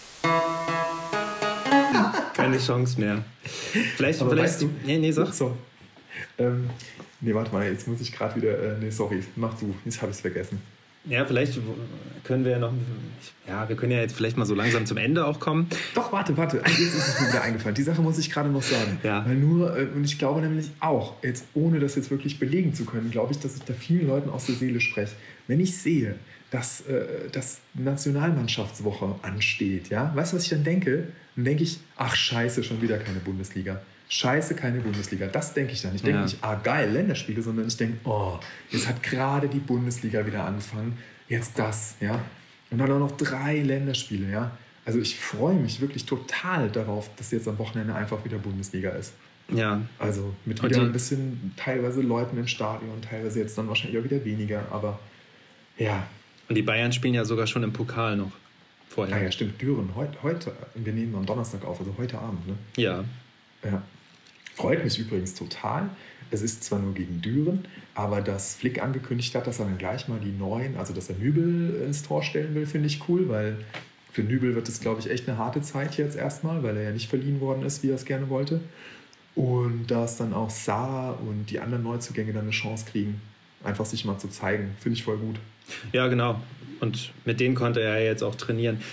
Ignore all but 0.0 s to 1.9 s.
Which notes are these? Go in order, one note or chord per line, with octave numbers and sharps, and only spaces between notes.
E3
E3
G#3
G#3
C4
C#4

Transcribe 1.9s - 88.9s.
keine Chance mehr. Vielleicht, Aber vielleicht. weißt du- nee, nee, sag. So. Ähm, nee, warte mal, jetzt muss ich gerade wieder. Äh, nee, sorry, mach du. Jetzt habe ich es vergessen. Ja, vielleicht können wir ja noch. Ja, wir können ja jetzt vielleicht mal so langsam zum Ende auch kommen. Doch, warte, warte. Jetzt ist es mir wieder eingefallen. Die Sache muss ich gerade noch sagen. Ja. Weil nur, äh, und ich glaube nämlich auch, jetzt ohne das jetzt wirklich belegen zu können, glaube ich, dass ich da vielen Leuten aus der Seele spreche. Wenn ich sehe, dass äh, das Nationalmannschaftswoche ansteht, ja, weißt du, was ich dann denke? Dann denke ich, ach scheiße, schon wieder keine Bundesliga. Scheiße, keine Bundesliga. Das denke ich dann. Ich denke Ja. nicht, ah geil, Länderspiele, sondern ich denke, oh, jetzt hat gerade die Bundesliga wieder angefangen. Jetzt das, ja. Und dann auch noch drei Länderspiele, ja. Also ich freue mich wirklich total darauf, dass jetzt am Wochenende einfach wieder Bundesliga ist. Ja, Also mit wieder ein bisschen teilweise Leuten im Stadion, teilweise jetzt dann wahrscheinlich auch wieder weniger, aber ja. und die Bayern spielen ja sogar schon im Pokal noch vorher. Ah ja, stimmt, Düren, heute, heute, wir nehmen am Donnerstag auf, also heute Abend, ne? Ja. Ja. Freut mich übrigens total. Es ist zwar nur gegen Düren, aber dass Flick angekündigt hat, dass er dann gleich mal die neuen, also dass er Nübel ins Tor stellen will, finde ich cool, weil für Nübel wird es, glaube ich, echt eine harte Zeit jetzt erstmal, weil er ja nicht verliehen worden ist, wie er es gerne wollte. Und dass dann auch Saar und die anderen Neuzugänge dann eine Chance kriegen, einfach sich mal zu zeigen, finde ich voll gut. Ja, genau. Und mit denen konnte er jetzt auch trainieren.